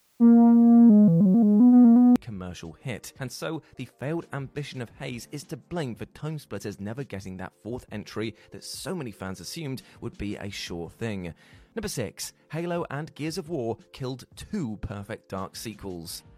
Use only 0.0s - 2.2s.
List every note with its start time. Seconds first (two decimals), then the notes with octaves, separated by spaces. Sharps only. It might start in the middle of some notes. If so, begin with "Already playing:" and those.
0.20 A#3
0.89 G#3
1.08 E3
1.20 G#3
1.25 F#3
1.34 A#3
1.42 G#3
1.60 B3
1.72 B3
1.84 A#3
1.96 B3